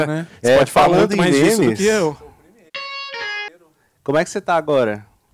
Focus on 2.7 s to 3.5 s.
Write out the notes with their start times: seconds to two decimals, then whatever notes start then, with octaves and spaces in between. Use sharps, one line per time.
2.76 C#5
3.14 A#4
3.21 G#4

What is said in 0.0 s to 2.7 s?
É, né? Você é, pode falar muito mais memes, disso do que eu.